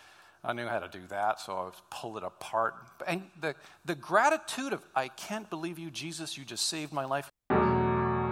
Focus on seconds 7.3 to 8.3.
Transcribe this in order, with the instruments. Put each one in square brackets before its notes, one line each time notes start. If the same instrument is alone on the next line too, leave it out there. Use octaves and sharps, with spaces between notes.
[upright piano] E2 B2 F#3 A3